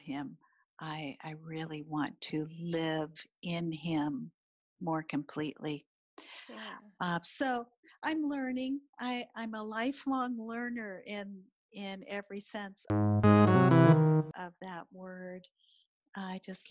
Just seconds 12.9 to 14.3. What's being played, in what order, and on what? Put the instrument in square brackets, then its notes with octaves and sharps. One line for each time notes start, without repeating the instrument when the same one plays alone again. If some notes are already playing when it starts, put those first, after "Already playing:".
Already playing: [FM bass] G#2
[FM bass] G#2 [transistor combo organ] G#3
[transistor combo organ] F#3
[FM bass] C3
[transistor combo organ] E3
[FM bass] D#3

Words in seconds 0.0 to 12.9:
him. I I really want to live in him more completely. Yeah. Uh, so I'm learning. I, I'm a lifelong learner in in every sense